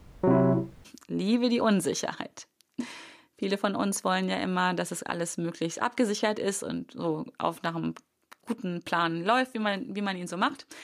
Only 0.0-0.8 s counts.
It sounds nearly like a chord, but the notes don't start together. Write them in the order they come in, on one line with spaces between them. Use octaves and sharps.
F#3 C3 E4